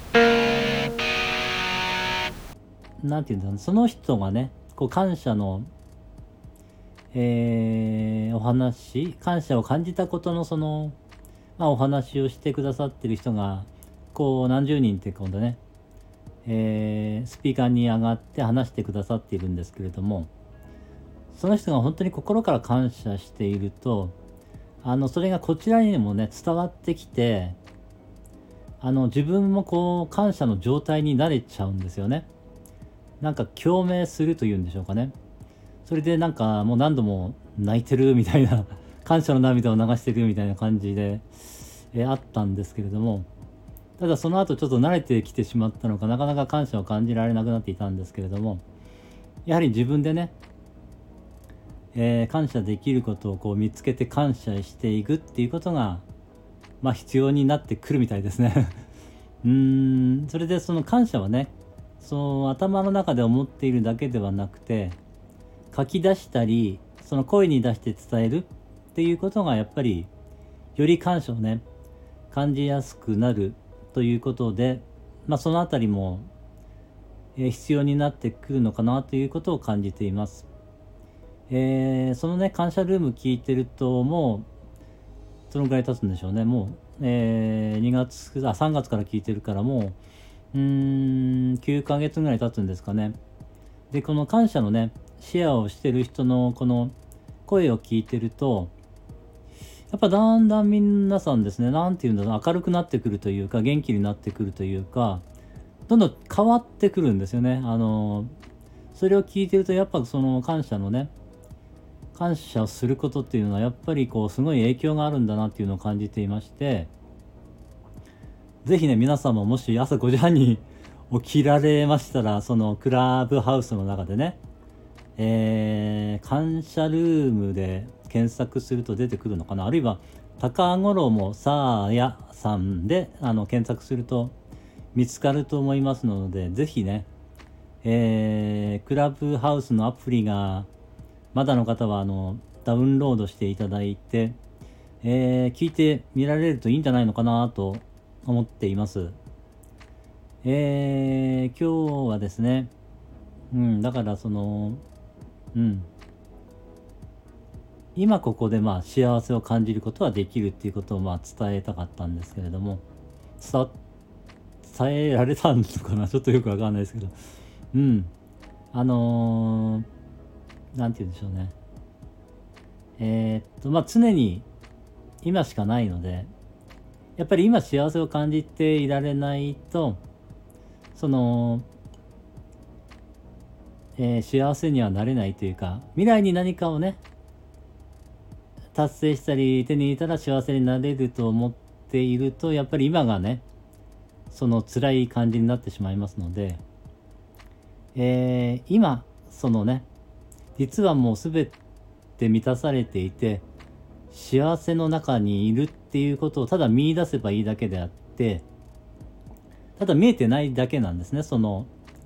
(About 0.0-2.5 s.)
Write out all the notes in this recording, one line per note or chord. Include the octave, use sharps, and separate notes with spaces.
C#2 A#3
F#3 D#5